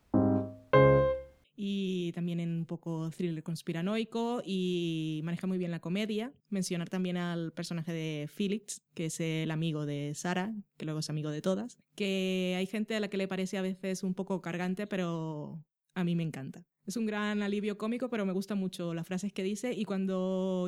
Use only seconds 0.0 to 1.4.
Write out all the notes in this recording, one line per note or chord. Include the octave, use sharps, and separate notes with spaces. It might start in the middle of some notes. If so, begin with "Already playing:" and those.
G#2 G3 C4
C#2 C#3 G#3 C#4 C5